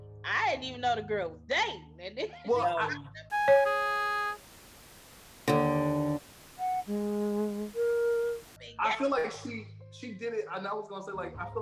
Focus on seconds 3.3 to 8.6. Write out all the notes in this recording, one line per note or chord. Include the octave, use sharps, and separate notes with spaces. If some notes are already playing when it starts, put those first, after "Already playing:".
G#5
C#5
G#4
D#2 D3
F#5
G#3
A#4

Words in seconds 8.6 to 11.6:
I, feel like she she did it, and I was gonna say like I feel